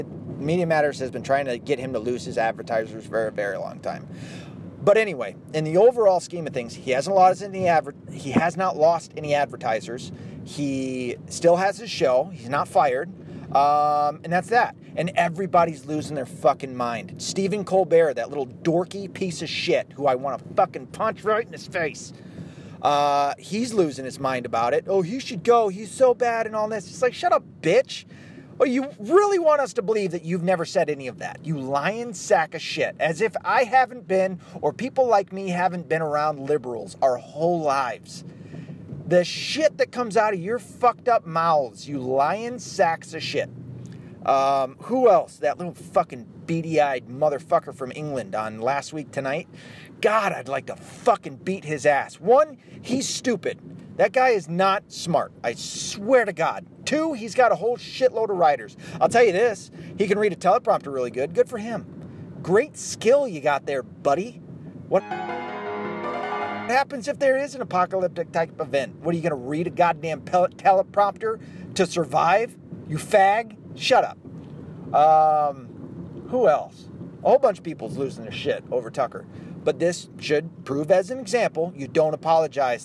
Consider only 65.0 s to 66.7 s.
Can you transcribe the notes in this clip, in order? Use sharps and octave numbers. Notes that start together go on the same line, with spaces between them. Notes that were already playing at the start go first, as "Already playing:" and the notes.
Already playing: G#2 G#5
F3 F#5
B3 F5
G#3
G#2
F3
B3 D5
F5
G#3 F#5
G#5
G#2 F5